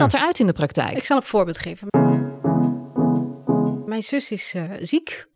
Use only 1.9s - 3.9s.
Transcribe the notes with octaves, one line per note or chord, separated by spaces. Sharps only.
C#3 E3 G#3 B3
C#3 E3 G#3 B3
C#3 E3 G#3 B3
C#3 E3 G#3 B3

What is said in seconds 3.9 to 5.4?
Mijn zus is eh, ziek.